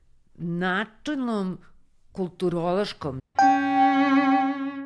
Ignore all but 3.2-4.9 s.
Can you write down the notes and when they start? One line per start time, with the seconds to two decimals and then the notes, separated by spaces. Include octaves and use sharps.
3.39 C#4 G5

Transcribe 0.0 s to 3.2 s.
načelnom kulturološkom